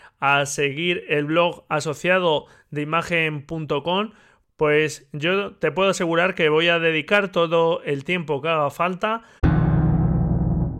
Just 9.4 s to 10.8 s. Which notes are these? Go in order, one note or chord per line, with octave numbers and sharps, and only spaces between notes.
D#1 B1 F2 D#3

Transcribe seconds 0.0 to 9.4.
a seguir el blog asociado de imagen.com, pues yo te puedo asegurar que voy a dedicar todo el tiempo que haga falta